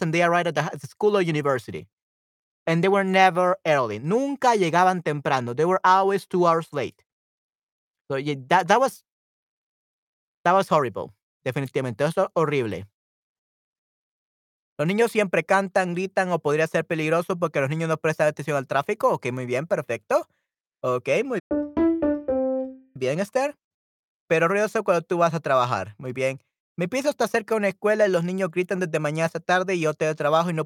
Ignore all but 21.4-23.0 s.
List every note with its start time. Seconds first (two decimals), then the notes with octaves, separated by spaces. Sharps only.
21.51 D4
21.77 E4
22.02 D4
22.28 C4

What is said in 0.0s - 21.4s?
and they arrived at the, at the school or university. And they were never early. Nunca llegaban temprano. They were always two hours late. So yeah, that that was that was horrible. Definitivamente, eso es horrible. Los niños siempre cantan, gritan o podría ser peligroso porque los niños no prestan atención al tráfico. Ok, muy bien, perfecto. Ok, muy